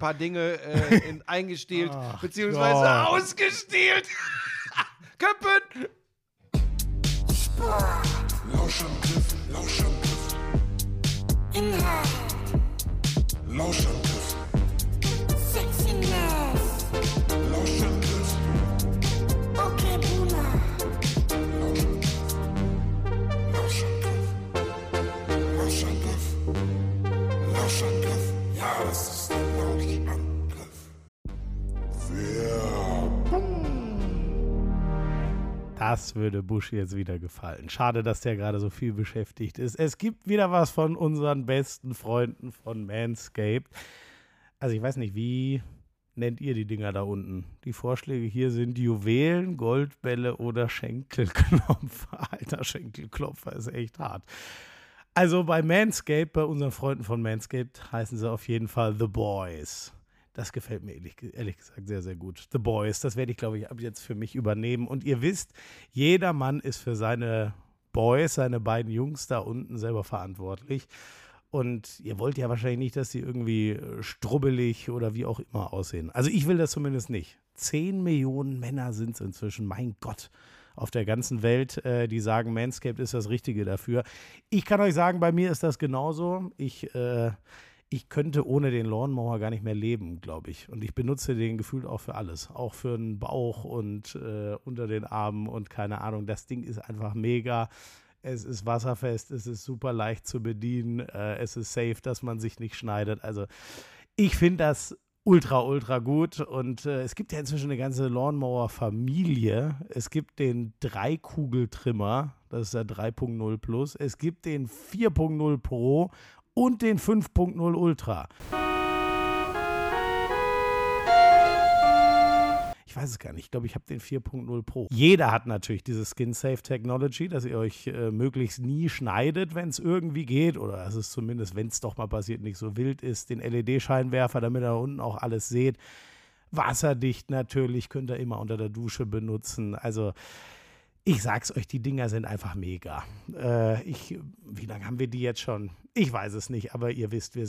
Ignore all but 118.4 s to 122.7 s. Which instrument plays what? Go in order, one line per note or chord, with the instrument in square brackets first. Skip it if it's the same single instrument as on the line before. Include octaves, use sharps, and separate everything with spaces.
[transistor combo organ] D#4 F#4
F4 G#4
F#4 A#4
G#4 B4
[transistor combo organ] F#4 A#4 [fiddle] F5
[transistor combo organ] F4 G#4
[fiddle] F5
[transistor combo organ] D4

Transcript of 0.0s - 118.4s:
paar Dinge äh, in, eingestielt, beziehungsweise Gott. ausgestielt. Köppen! Lauschangriff, Lauschangriff. Inhalt, Lauschangriff, Sexiness, Lauschangriff, okay Boomer, Lauschangriff, Lauschangriff, Lauschangriff. Ja, das ist Das würde Bush jetzt wieder gefallen. Schade, dass der gerade so viel beschäftigt ist. Es gibt wieder was von unseren besten Freunden von Manscaped. Also ich weiß nicht, wie nennt ihr die Dinger da unten? Die Vorschläge hier sind Juwelen, Goldbälle oder Schenkelklopfer. Alter, Schenkelklopfer ist echt hart. Also bei Manscaped, bei unseren Freunden von Manscaped, heißen sie auf jeden Fall The Boys. Das gefällt mir ehrlich, ehrlich gesagt sehr, sehr gut. The Boys, das werde ich, glaube ich, ab jetzt für mich übernehmen. Und ihr wisst, jeder Mann ist für seine Boys, seine beiden Jungs da unten selber verantwortlich. Und ihr wollt ja wahrscheinlich nicht, dass die irgendwie äh, strubbelig oder wie auch immer aussehen. Also ich will das zumindest nicht. Zehn Millionen Männer sind es inzwischen, mein Gott, auf der ganzen Welt, äh, die sagen, Manscaped ist das Richtige dafür. Ich kann euch sagen, bei mir ist das genauso. Ich, äh, ich könnte ohne den Lawnmower gar nicht mehr leben, glaube ich. Und ich benutze den gefühlt auch für alles. Auch für den Bauch und äh, unter den Armen und keine Ahnung. Das Ding ist einfach mega. Es ist wasserfest, es ist super leicht zu bedienen, äh, es ist safe, dass man sich nicht schneidet. Also ich finde das ultra, ultra gut. Und äh, es gibt ja inzwischen eine ganze Lawnmower-Familie. Es gibt den Dreikugeltrimmer, das ist der 3.0 Plus. Es gibt den 4.0 Pro und den 5.0 Ultra.